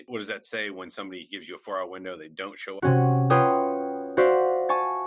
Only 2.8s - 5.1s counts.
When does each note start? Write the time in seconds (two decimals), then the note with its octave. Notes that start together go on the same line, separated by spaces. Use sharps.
2.82 C3 C#4 F#4
3.30 F4 B4 C#5 G5 D#6
4.17 F#4 C5 D5 E5 F5
4.69 G#5 A5 C#6 A6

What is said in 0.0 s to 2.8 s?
What does that say when somebody gives you a four hour window, they don't show